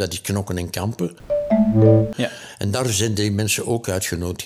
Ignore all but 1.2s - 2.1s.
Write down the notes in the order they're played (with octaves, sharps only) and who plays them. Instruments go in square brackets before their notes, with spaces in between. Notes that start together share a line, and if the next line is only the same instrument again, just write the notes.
[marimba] D5
G#3 A3 E5
[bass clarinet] A2
[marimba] A4 D5